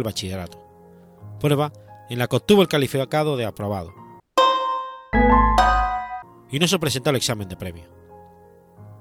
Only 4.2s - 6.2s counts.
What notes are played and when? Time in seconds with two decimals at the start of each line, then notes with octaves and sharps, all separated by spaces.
4.38 C5 A#5
5.13 G#1 A3 B3 G#5 G#6 B6
5.30 A5 C6
5.58 F#5 B5 D#6 G6